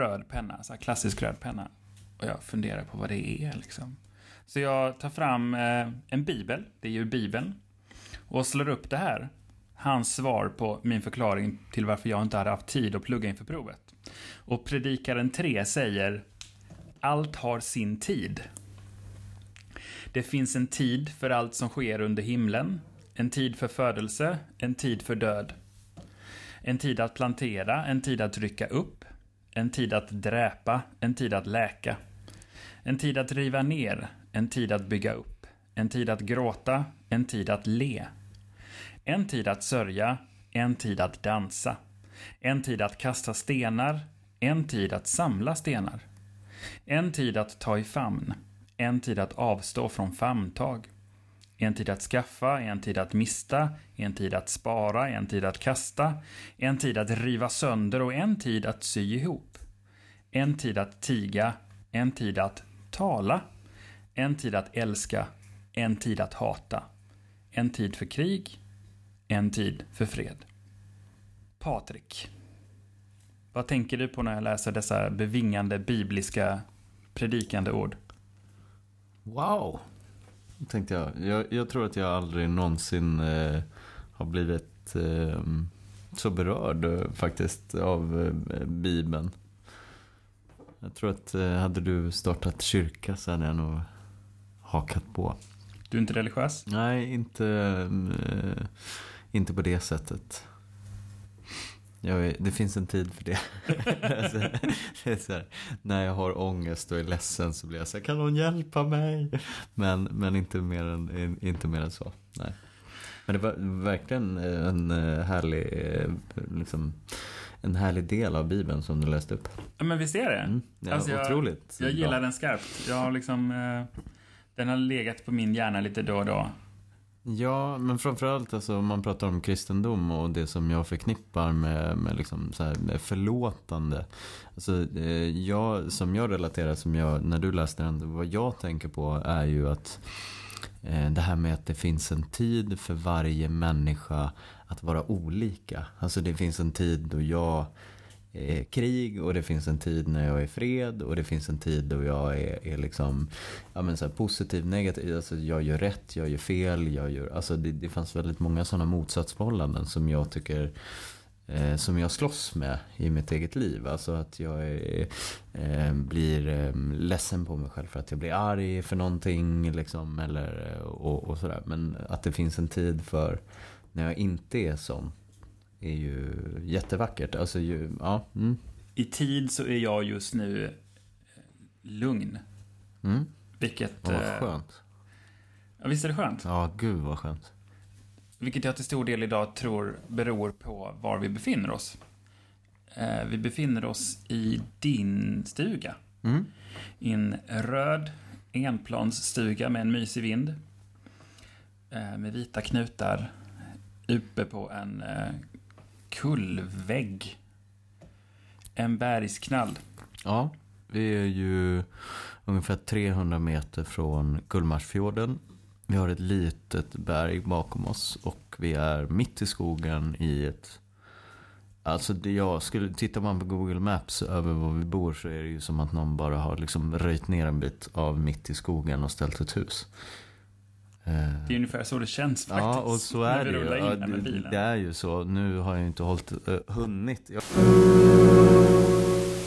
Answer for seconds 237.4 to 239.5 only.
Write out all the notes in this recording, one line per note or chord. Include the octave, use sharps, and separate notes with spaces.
A#1 F#3